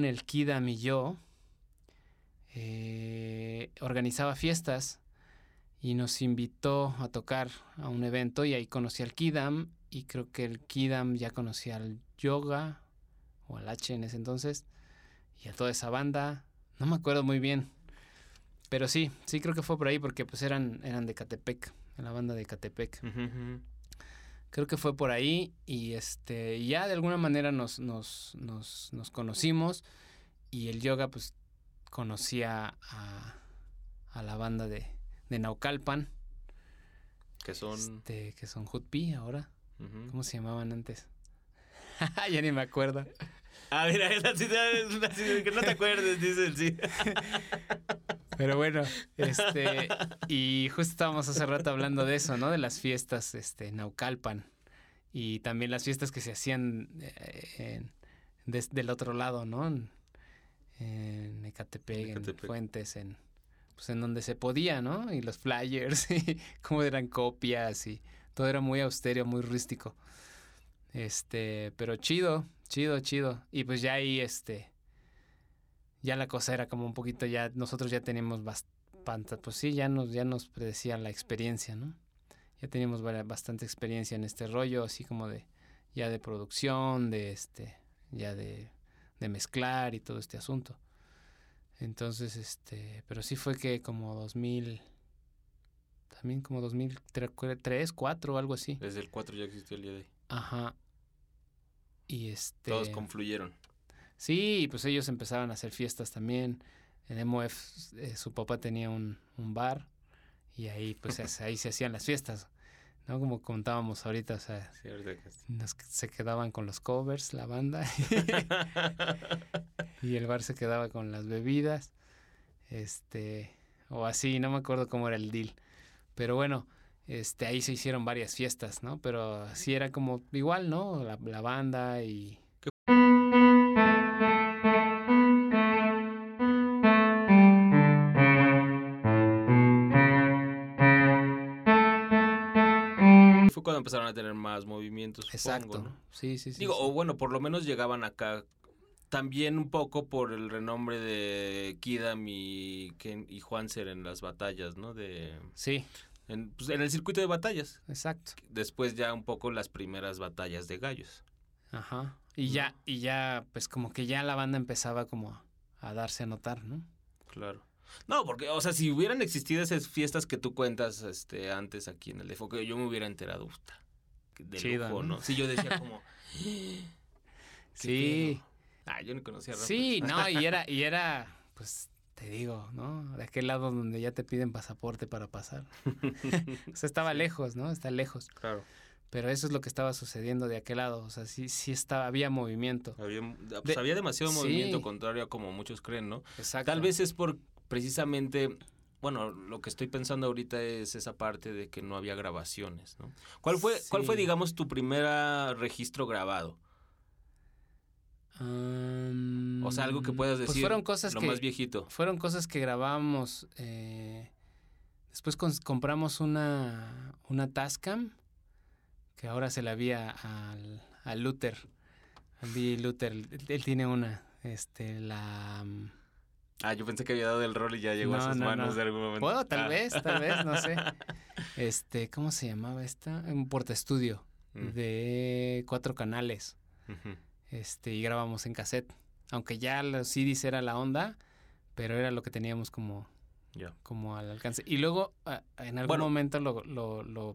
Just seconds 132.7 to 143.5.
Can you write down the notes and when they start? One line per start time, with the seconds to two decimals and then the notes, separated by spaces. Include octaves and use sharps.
132.88 B3
133.32 B3
133.76 A3
134.20 A3
134.64 A3
135.08 B3
135.52 A3
136.40 B3
136.84 A3
137.28 G3
137.72 D3
138.15 C#3
139.04 A2
139.47 B2
139.91 C#3
140.79 C#3
141.67 A3
142.11 A3
142.55 A3
142.99 G3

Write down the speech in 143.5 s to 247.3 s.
fue cuando empezaron a tener más movimientos, supongo, Exacto. ¿no? Sí, sí, sí. Digo, sí. o bueno, por lo menos llegaban acá también un poco por el renombre de Kidam y, Ken, y Juanser en las batallas, ¿no? De, Sí, en, pues, en el circuito de batallas. exacto. Después ya un poco las primeras batallas de gallos. Ajá. Y ya, y ya, pues como que ya la banda empezaba como a, a darse a notar, ¿no? Claro. No, porque, o sea, si hubieran existido esas fiestas que tú cuentas este, antes aquí en el Defoque, yo me hubiera enterado, puta, de Chido, lujo, ¿no? ¿no? Sí, yo decía como... ¿qué Sí. Ah, yo no conocía Rafa. Sí, no, y era, y era, pues, te digo, ¿no? De aquel lado donde ya te piden pasaporte para pasar. o sea, estaba lejos, ¿no? Está lejos. Claro. Pero eso es lo que estaba sucediendo de aquel lado. O sea, sí, sí estaba, había movimiento. Había, pues, De- había demasiado sí. movimiento, contrario a como muchos creen, ¿no? Exacto. Tal vez es por precisamente, bueno, lo que estoy pensando ahorita es esa parte de que no había grabaciones, ¿no? ¿Cuál fue, Sí. cuál fue digamos, tu primer registro grabado? Um, O sea, algo que puedas pues decir. fueron cosas lo que más viejito. fueron cosas que grabábamos. eh, después compramos una una Tascam que ahora se la vi a- al, a Luther, al DJ Luther. Él, tiene una, este, la. mm, Ah, yo pensé que había dado el rol y ya llegó a No, sus no, manos no. de algún momento. Puedo, tal Ah. vez, tal vez, no sé. Este, ¿cómo se llamaba esta? Un portaestudio Mm. de cuatro canales. Ujú. Este, y grabamos en cassette. Aunque ya los CDs era la onda, pero era lo que teníamos como, Ya. como al alcance. Y luego, en algún Bueno. momento lo, lo- lo